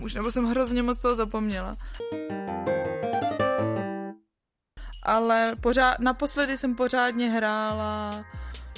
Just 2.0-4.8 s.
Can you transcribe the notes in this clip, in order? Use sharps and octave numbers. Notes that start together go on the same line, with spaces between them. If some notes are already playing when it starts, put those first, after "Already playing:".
Already playing: A#4
D#4
G3
F2
D#3 C5
D#3
A#3
G5
D4 F5
D#5
C4 D5
A2
G3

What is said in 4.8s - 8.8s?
ale pořád, naposledy jsem pořádně hrála